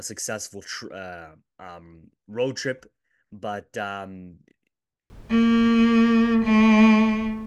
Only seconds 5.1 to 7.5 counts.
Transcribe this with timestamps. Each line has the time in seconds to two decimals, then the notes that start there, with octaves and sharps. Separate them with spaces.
5.31 A#3
6.45 A3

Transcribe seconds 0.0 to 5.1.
successful uh, um, road trip but um,